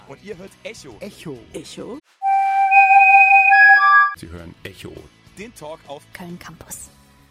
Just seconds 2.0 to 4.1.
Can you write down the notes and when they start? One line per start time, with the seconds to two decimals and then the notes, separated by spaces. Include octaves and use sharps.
2.23 G5
2.71 D#7
3.51 G#6
3.78 D6